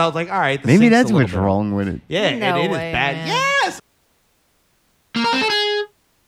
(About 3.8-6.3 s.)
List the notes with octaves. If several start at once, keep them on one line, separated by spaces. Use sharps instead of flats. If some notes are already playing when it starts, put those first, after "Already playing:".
A#3
A#4
C4
A4
G#4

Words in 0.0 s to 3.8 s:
I was like, all right, the Maybe sync's a that's what's bit- wrong with it. Yeah, No and it is way, bad. man. Yes,